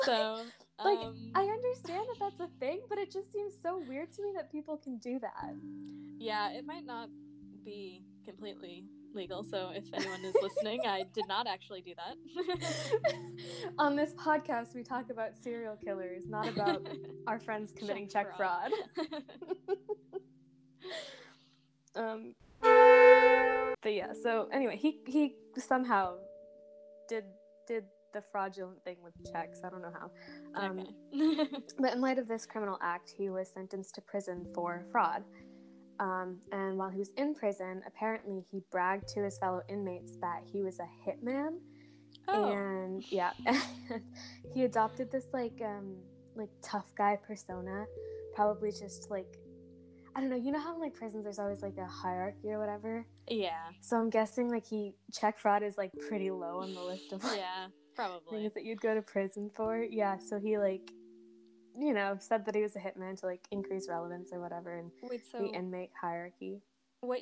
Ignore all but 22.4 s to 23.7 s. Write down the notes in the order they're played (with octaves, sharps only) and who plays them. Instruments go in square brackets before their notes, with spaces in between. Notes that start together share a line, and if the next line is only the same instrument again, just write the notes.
[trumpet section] C4 A4 [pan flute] B4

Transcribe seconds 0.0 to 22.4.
like, So, like, um, I understand that that's a thing, but it just seems so weird to me that people can do that. yeah, it might not be completely legal. So if anyone is listening, I did not actually do that. On this podcast, we talk about serial killers, not about our friends committing check, Check fraud. um,